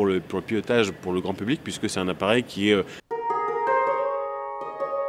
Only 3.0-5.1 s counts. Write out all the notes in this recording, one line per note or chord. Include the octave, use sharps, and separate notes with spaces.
A#4
G#4
A#4
C5
C#5
D#5
C#5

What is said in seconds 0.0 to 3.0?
le, pilotage pour le grand public puisque c'est un appareil qui, euh,